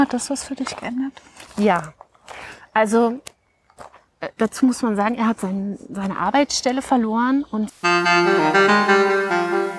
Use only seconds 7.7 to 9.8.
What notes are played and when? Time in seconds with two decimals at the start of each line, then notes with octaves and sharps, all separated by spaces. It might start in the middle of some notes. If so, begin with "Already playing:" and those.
7.84 F3
8.05 F3
8.26 G3
8.39 D#3
8.54 G3
8.68 G#3
8.88 G3
9.09 G3
9.30 F3
9.52 G3